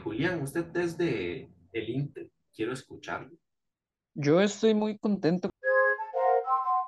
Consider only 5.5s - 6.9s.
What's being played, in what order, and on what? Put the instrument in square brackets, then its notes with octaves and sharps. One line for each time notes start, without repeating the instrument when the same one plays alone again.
[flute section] G#4 C5 G#6
A5
A#4 C5 F5 F#5
G5 C6 E6
F#5 C6